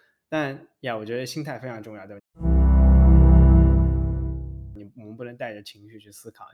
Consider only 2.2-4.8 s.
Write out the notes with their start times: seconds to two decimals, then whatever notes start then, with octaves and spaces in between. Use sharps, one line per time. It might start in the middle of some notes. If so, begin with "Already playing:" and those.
2.39 G1 C2 C3 E3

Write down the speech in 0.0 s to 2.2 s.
但呀，我觉得心态非常重要，对吧？